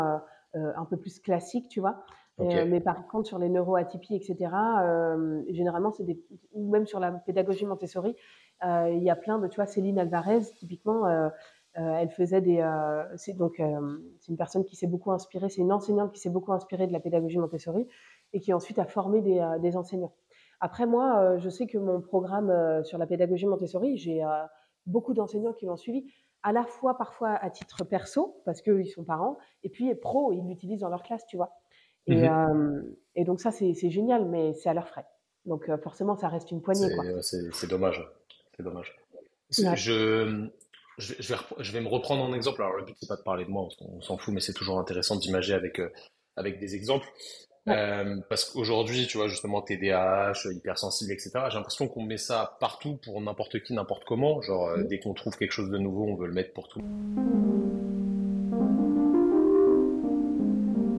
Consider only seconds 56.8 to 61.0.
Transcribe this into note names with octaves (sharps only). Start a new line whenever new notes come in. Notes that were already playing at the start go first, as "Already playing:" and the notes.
Already playing: G#3
C4
A#3
G#3
G3 A#3
A#3
G#3 C4
A#3 D4
A#3 D4
D4 F4
D#4 G4
F4
C4 D#4
A#3 D4
G#3 C4
C4
G3 A#3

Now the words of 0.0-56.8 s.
euh, euh, un peu plus classiques, tu vois. Okay. mais par contre, sur les neuroatypies, etc., euh, généralement, c'est des, ou même sur la pédagogie Montessori, euh, il y a plein de, tu vois, Céline Alvarez, typiquement, euh, elle faisait des, c'est donc, c'est une personne qui s'est beaucoup inspirée, c'est une enseignante qui s'est beaucoup inspirée de la pédagogie Montessori et qui ensuite a formé des, des enseignants. Après, moi, je sais que mon programme sur la pédagogie Montessori, j'ai beaucoup d'enseignants qui l'ont suivi à la fois parfois à titre perso, parce qu'ils sont parents, et puis pro, ils l'utilisent dans leur classe, tu vois. Et, mhm. euh, et donc ça, c'est génial, mais c'est à leurs frais. Donc euh, forcément, ça reste une poignée. C'est dommage. C'est dommage. Je, je, je, vais, je vais me reprendre en exemple. Alors le but c'est pas de parler de moi, on s'en fout, mais c'est toujours intéressant d'imager avec euh, avec des exemples. Euh, parce qu'aujourd'hui, tu vois, justement, TDAH, hypersensible, etc., j'ai l'impression qu'on met ça partout pour n'importe qui, n'importe comment. Genre, euh, dès qu'on trouve quelque chose de nouveau, on veut le mettre pour tout